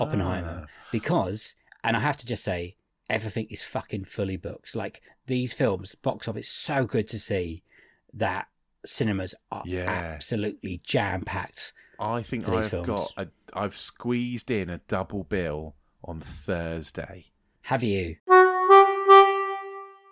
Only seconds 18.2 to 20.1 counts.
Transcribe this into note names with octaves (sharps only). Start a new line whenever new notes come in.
F#4
G4
G4